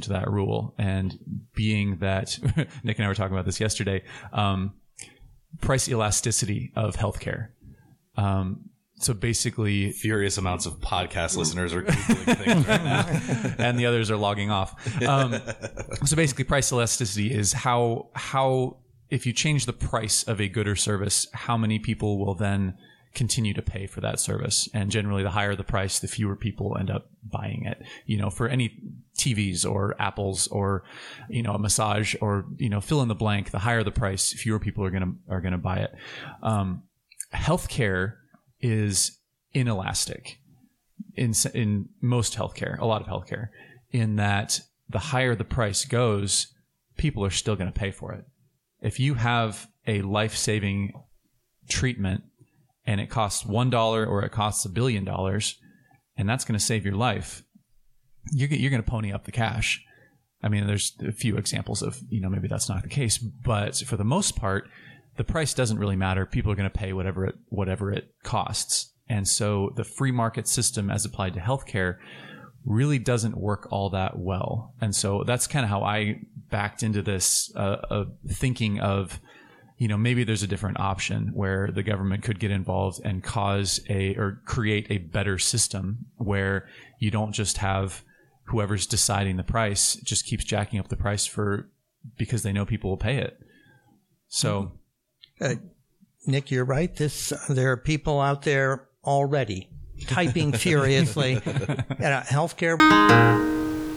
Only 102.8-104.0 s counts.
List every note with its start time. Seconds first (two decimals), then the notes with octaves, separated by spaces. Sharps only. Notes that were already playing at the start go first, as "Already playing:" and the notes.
Already playing: D#4
102.90 G#3
103.09 A#2